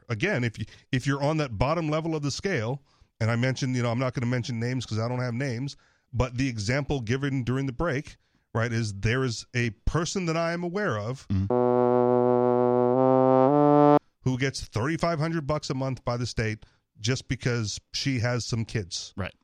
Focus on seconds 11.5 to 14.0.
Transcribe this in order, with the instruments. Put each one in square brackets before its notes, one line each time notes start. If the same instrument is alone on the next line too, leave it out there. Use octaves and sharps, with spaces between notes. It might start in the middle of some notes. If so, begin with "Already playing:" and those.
Already playing: [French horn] B2
C3
D3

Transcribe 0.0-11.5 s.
Again, if you if you're on that bottom level of the scale, and I mentioned, you know, I'm not going to mention names because I don't have names, but the example given during the break, right? Is there is a person that I am aware of